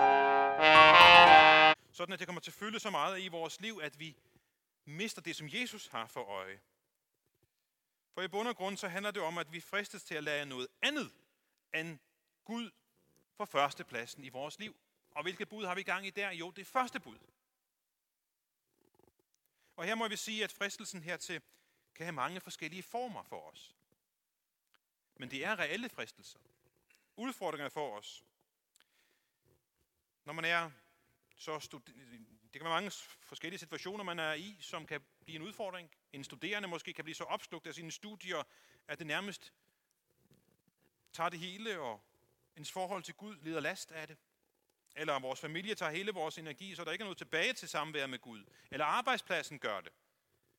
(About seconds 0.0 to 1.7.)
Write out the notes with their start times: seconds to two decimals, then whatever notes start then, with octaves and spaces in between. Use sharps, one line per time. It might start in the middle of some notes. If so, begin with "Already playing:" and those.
Already playing: C#3 G5 G#5
0.59 D#3
0.75 C#6
0.88 C6
0.93 F3
1.01 A#5
1.14 G#5
1.27 D#3 G5